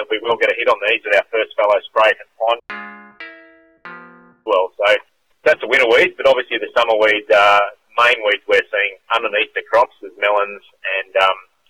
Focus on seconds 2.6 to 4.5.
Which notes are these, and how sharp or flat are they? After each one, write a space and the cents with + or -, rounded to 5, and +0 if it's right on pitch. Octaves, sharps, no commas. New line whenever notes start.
G#3 +0 D4 -35 F4 +5
E4 -10 A#4 +0
F3 +0 B3 -25 G4 +0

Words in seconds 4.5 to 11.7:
well. So that's the winter weeds, but obviously the summer weed, uh, main weeds we're seeing underneath the crops is melons and um,